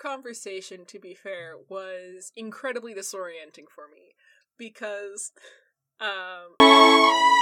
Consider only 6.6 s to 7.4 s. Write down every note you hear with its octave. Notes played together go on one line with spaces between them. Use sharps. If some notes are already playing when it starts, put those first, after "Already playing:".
Already playing: C#4 E4 A4 C#6
B5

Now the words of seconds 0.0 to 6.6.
conversation, to be fair, was incredibly disorienting for me because, um,